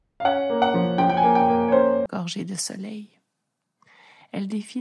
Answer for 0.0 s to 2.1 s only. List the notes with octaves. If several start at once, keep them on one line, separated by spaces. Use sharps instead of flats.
F5
C#4 F#5
A#3
F#5
F3
F3 G5
G5
G#5
A#3
G5
A#3
C#5
C#4 C5